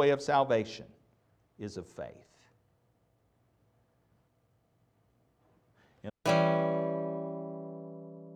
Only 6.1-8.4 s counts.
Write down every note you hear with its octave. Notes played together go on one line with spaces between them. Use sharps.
E3 G3 C#4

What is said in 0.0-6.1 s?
way of salvation is of faith. You